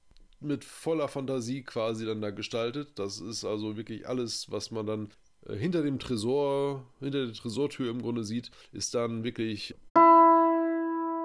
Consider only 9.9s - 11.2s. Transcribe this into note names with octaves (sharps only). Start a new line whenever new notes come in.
E4